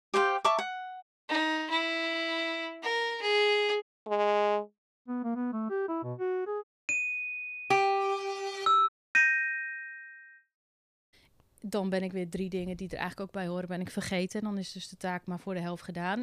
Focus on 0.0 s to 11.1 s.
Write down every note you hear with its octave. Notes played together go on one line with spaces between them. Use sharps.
G4 C5 F5 G5
E5 A5 C#6 D6
F#5
D#4
E4
A#4
G#4
G#3
B3
A#3
B3
A3
G4
E4
B2
F#4
G#4
D#7
G4
E6
G6 A#6 D#7